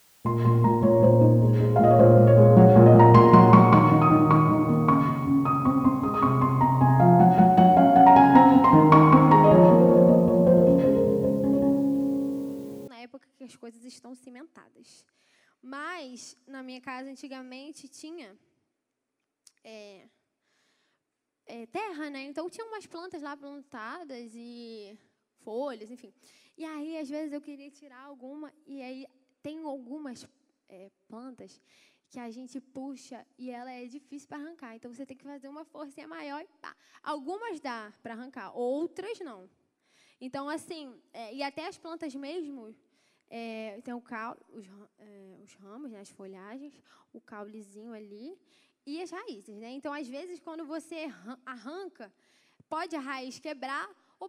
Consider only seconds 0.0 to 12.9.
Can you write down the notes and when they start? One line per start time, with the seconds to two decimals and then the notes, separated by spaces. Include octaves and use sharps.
0.25 A#2 C6
0.45 A#2 C6
0.64 A#2 A#5
0.83 A#2 C#5
1.03 A#2 C5
1.21 D#4
1.41 G#3
1.60 G#3
1.76 F5
1.79 A#2 D#5
1.90 C#5
1.99 A#2 C5
2.17 A#2
2.27 C#5
2.38 G#3
2.57 F#3 C#5
2.76 A#2
2.86 D#5
2.95 A#2 A#5
3.14 A#2 C6
3.33 F#3 C6
3.53 F#3 C#6
3.72 D#3 C#6
3.91 D#4
4.02 D#6
4.10 D#3
4.30 D#4 C#6
4.49 D#3
4.69 A#3
4.88 C#3 C#6
5.07 C#3
5.26 C#3
5.45 C#3 D#6
5.65 C4 C#6
5.85 C4 C6
6.03 G#3 D#6
6.14 D#6
6.23 C3 C#6
6.41 C3 C6
6.61 C3 A#5
6.81 C3 G#5
6.99 F3 F5
7.19 F#3 F#5
7.38 F#3 F#5
7.57 F#3 F#5
7.76 C#4 F5
7.96 C#4 F#5
8.06 A#5
8.16 C#3 G#5
8.35 C4 A#5
8.54 C4
8.64 C6
8.73 D#3
8.92 D#4 C#6
9.12 C4 C#6
9.31 G#3 A#5
9.44 D#5
9.51 F3 C#5
9.70 A#3
9.80 C5
9.89 F3 C#5
9.97 C5
10.08 A#3 D#5
10.28 F3 C#5
10.47 F3 C5
10.57 A#4
10.66 C#3 C5
10.84 G#3 C5
10.95 A#4
11.04 C#3
11.23 G#3 C5
11.44 C#4
11.53 C#5
11.62 C#4